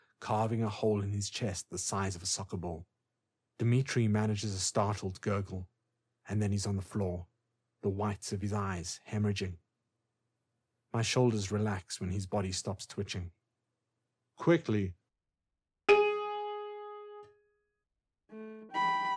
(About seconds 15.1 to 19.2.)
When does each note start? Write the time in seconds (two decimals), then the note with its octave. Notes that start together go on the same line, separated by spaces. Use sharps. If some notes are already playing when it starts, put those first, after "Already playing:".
15.89 G#4 D#7
18.30 A3
18.72 G5 B5